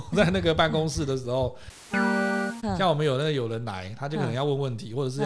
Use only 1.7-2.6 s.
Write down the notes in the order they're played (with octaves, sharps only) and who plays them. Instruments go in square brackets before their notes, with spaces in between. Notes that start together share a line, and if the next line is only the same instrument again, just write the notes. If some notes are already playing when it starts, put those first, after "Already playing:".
[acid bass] G3 [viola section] A#3 [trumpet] G4 [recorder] F#6